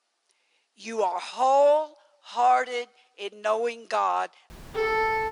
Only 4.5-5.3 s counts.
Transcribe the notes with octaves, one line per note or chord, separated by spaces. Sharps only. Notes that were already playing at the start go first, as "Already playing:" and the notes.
A4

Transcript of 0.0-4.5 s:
You are wholehearted in knowing God.